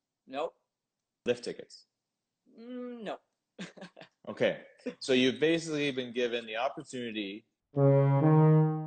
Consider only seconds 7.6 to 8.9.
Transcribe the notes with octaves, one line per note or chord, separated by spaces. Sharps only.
C#3
D#3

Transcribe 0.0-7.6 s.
nope, Lift tickets? mm, nope. Okay. So you've basically been given the opportunity